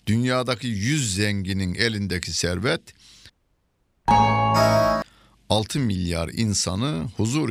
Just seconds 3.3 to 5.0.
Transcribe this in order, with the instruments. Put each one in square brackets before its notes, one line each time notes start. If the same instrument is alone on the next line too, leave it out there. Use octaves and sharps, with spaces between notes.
[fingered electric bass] A1 A3 [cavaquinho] C#5 G#5 [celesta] A#5
[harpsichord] C#4 D#4 E4